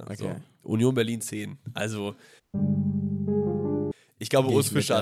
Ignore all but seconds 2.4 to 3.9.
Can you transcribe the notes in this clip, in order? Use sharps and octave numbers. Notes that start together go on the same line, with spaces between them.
G2 D3 G3 G#3 G4
G#3 G#4
G4
F3 F4
D4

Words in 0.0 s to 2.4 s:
okay. So. Union Berlin 10. Also,